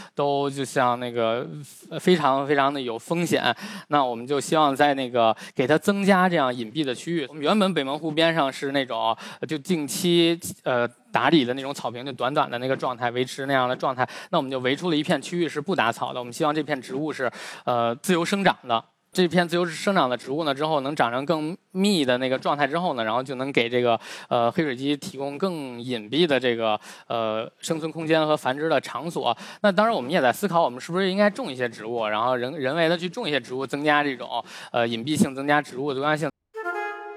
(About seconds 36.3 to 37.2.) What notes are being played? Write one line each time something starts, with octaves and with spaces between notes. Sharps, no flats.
A4
F4
G#4